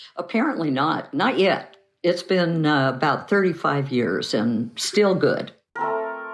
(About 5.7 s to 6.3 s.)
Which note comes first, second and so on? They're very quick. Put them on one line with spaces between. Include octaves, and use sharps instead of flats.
A#4 C4 A4 A3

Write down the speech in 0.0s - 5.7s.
Apparently not. Not yet. It's been uh, about 35 years and still good.